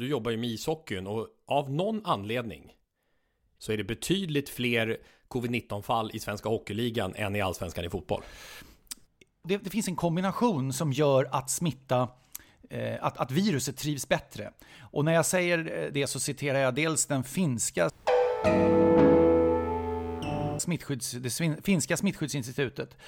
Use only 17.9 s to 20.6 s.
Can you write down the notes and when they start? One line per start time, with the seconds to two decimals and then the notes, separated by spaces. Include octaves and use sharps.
18.07 A4 B4 D5 G5
18.44 A#1 G2 E3 F#3 D#5 B6 D7
18.96 E2 D#3 G#3 C#4
20.22 G#1 D3 E7